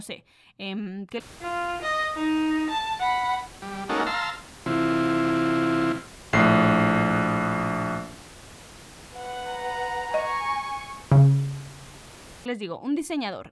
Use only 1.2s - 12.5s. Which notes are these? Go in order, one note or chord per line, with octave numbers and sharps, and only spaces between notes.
F4
D#5
D#4
A5
F#5 B5
G3
G#3 A#3 C#4 D#4 F#4 A4
F5 A5 A#5 C6 E6
C3 E3 C4 E4 F4
A#1 A2 C7
B4 F#5
A#5
D#5 G#5 C#6
C#3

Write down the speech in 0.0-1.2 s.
sé, eh, ¿qué